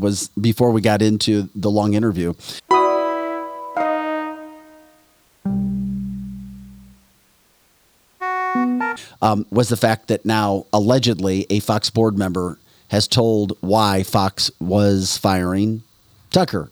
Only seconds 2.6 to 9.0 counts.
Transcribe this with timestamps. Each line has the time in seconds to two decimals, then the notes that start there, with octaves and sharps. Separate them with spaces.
2.71 E4 F#4 B4 D5 B5 D#6
3.77 D#4 D#5 F5
5.45 B1 G3
8.21 F#4
8.55 B3
8.81 A#4 A5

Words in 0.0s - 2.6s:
was before we got into the long interview